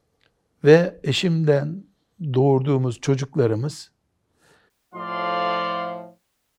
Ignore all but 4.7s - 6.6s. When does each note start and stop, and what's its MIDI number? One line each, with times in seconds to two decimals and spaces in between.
4.94 6.08 45
4.94 6.08 53
4.94 5.97 74
4.94 5.97 77
4.94 5.97 84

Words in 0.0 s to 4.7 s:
ve eşimden doğurduğumuz çocuklarımız